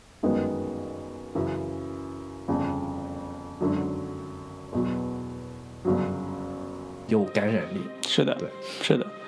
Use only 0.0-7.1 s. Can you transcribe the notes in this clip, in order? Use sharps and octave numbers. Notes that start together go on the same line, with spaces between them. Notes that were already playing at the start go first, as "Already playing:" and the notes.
G1 F#2 D#3 G#3 B3
F#2 C#3 E3
G1 F2 C#3
G#1 F#2 D3 F#3
E2 B2 F#3
G1 F#2 C#3 F#3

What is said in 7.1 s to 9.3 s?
有感染力。是的，对，是的，